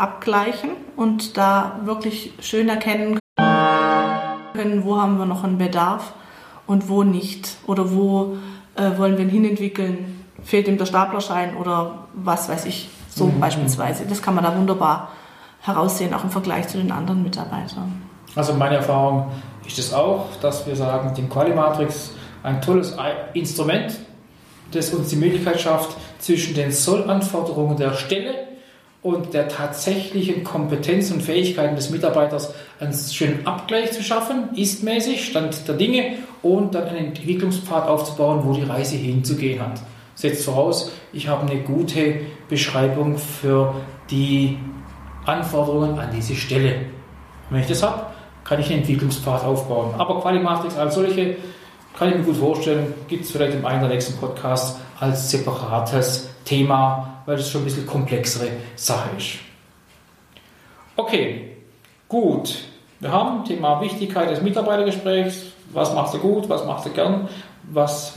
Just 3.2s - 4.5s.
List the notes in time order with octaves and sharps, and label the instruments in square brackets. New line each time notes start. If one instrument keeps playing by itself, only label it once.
[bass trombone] D#3 [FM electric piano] E3 A3 [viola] C#5 [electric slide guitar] G5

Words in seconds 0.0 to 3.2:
abgleichen und da wirklich schön erkennen